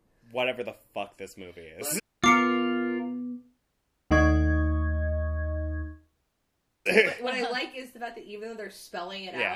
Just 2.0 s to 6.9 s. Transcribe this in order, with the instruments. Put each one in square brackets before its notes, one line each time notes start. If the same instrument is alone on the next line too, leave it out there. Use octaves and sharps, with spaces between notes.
[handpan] B3 [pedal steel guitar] F4 A#4 [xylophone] D6 C7 C#7
[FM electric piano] D#2 A3 D#4 D#5 C#6 G#6